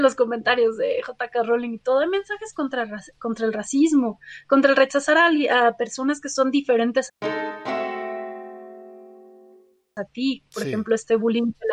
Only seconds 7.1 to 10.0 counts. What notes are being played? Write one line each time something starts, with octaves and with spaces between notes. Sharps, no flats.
G#3 D#4 A4
G#3 A3 C4 F#4 E5